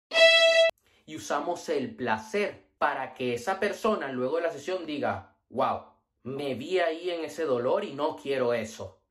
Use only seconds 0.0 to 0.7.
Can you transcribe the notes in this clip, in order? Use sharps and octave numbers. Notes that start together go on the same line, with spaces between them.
E5